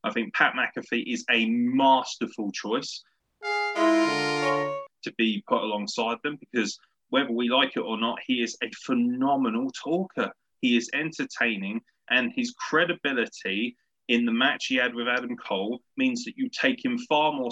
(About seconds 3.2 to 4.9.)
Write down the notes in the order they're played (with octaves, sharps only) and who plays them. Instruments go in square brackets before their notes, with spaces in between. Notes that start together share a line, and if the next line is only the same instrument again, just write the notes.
[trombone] G#4 [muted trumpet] F5
[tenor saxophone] G#3 [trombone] E4 [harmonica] F4 [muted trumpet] A#4
[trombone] D3
[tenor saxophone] C#5